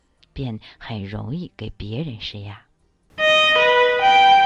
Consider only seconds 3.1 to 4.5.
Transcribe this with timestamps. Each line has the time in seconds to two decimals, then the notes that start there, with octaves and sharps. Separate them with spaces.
3.20 D#5
3.58 B4
4.01 G5